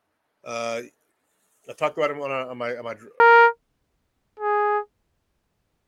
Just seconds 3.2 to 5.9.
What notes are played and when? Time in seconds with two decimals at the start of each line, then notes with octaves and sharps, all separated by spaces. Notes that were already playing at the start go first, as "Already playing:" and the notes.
Already playing: A#4
4.40 G#4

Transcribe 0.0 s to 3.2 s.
Uh, I talked about him on, on my on my